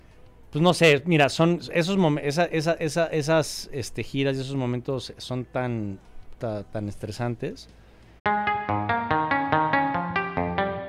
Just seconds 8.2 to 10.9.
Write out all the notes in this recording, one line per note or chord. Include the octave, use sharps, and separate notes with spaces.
G#3
G#4
G#2
A#3
D#3
C#4
D#3
C#4
F3
G4
F2
G3